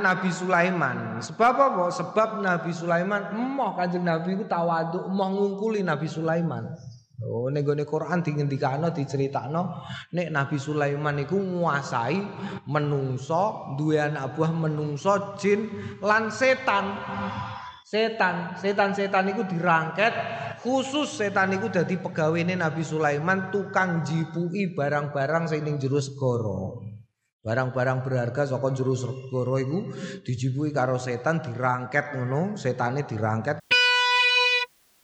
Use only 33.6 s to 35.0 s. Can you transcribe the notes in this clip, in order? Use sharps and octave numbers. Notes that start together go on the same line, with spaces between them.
B4